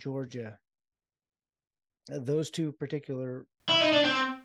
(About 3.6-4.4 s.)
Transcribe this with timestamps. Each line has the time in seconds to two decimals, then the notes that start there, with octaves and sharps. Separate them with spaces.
3.69 E4
3.81 D#4
3.92 D4
4.04 C4